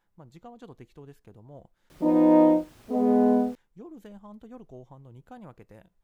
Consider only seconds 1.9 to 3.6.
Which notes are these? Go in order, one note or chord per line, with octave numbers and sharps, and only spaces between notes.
F3 B3 D#4
G#3 B3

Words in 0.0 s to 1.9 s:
まあ、時間はちょっと適当ですけども